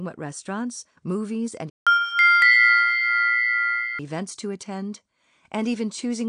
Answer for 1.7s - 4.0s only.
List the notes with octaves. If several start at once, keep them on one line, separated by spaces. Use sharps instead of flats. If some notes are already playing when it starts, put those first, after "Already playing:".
F6
C7
B6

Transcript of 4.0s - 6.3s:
events to attend, and even choosing